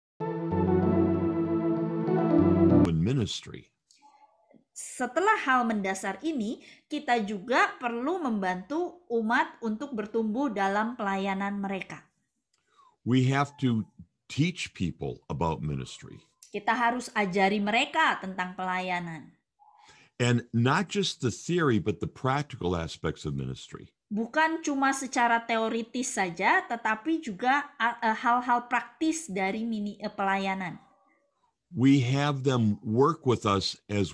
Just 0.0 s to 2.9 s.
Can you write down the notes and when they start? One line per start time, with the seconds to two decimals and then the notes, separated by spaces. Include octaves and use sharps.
0.20 E3 A4
0.51 F#2 A4
0.68 F#4
0.83 A3 E4
1.14 E3
1.45 A3
1.77 E3
2.07 E3 F#4
2.18 E4
2.31 D4
2.38 F#2 E4
2.70 B2 D4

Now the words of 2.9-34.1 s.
in ministry. Setelah hal mendasar ini, kita juga perlu membantu umat untuk bertumbuh dalam pelayanan mereka. We have to teach people about ministry. Kita harus ajari mereka tentang pelayanan. And not just the theory, but the practical aspects of ministry. Bukan cuma secara teoritis saja, tetapi juga hal-hal praktis dari mini uh, pelayanan. We have them work with us as